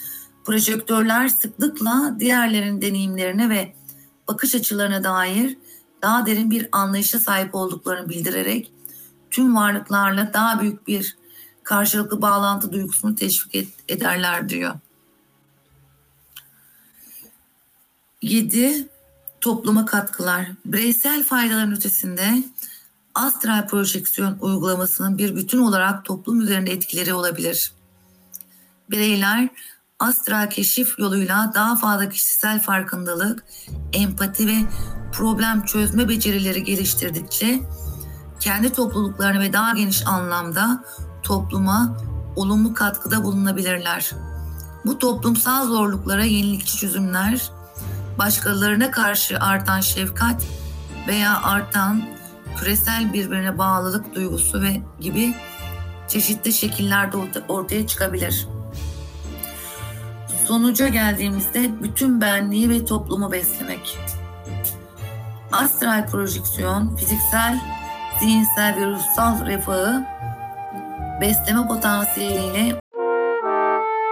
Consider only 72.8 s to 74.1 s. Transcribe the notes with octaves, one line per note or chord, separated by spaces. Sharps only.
C4 F4 A#4
A3 D#4 G4 A4